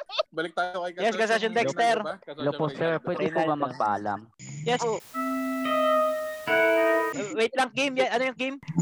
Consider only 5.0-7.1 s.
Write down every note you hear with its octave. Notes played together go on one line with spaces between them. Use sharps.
C4 E5
D#5
E4 A4 A#4 F#5
D#4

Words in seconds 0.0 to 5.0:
balik tayo kay Yes, Kasasyon Dexter. Hello po, sir. Pwede po ba magpaalam? Yes,